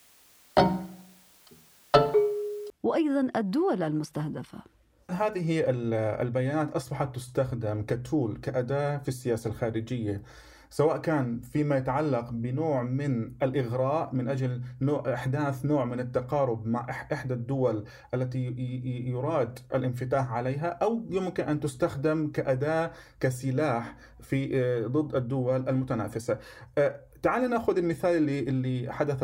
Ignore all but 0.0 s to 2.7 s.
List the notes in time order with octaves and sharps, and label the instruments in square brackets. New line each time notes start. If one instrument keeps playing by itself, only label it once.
[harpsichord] C2 F#3 F#5
C#3 D4 A4
[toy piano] G#4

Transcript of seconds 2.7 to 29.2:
وأيضا الدول المستهدفة. هذه البيانات أصبحت تستخدم كتول كأداة في السياسة الخارجية سواء كان فيما يتعلق بنوع من الإغراء من أجل نوع أحداث نوع من التقارب مع إحدى الدول التي يراد الانفتاح عليها أو يمكن أن تستخدم كأداة كسلاح في آه، ضد الدول المتنافسة. آه، تعال ناخذ المثال اللي اللي حدث